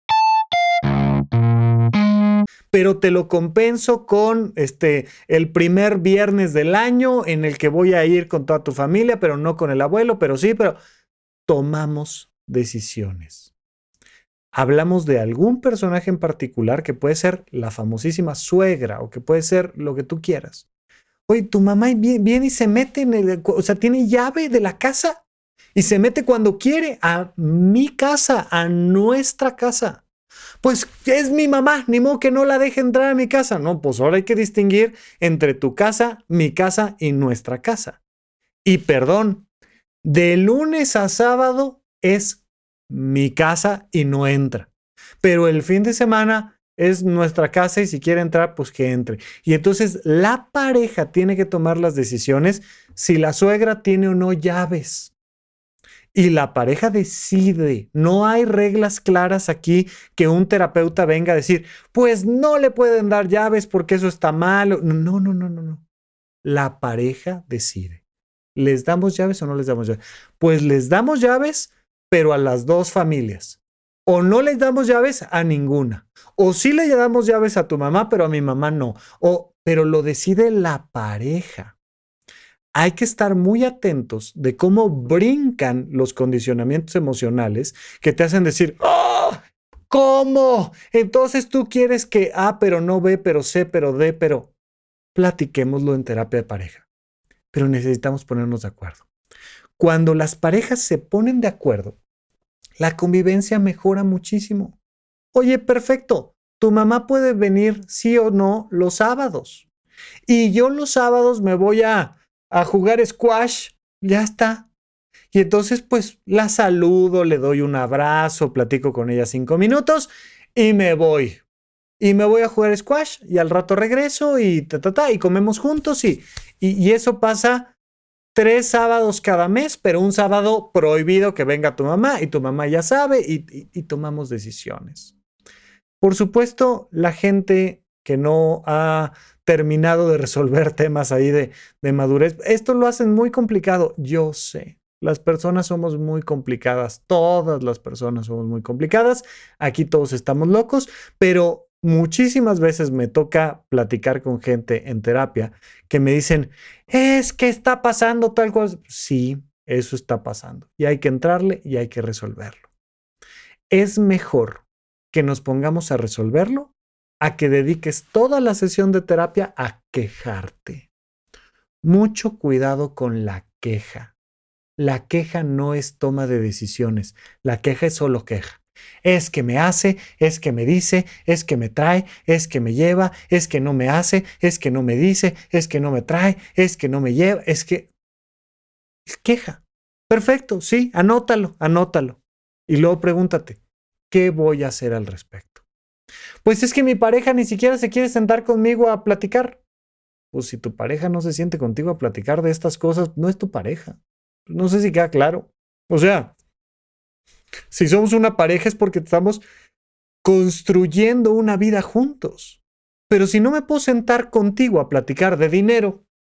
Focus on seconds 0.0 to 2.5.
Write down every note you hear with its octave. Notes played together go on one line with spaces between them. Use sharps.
A5
F5
C#2
A#2
G#3